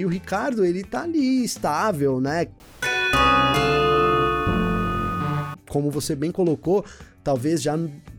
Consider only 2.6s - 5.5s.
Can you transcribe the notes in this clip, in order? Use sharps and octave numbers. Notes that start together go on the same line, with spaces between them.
F#4 A4 B4 F#6 A6 D#7
C2 C3 C#4 B4 C#6 D#6
D3 F4 A4
F1 G2 F3 A3
D3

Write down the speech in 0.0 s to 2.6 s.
E o Ricardo, ele tá ali estável, né?